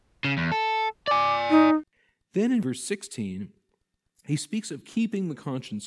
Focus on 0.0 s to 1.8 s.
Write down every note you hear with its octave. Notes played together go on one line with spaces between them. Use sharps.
C#3
E2
A4
D5 G#5 D6
D#4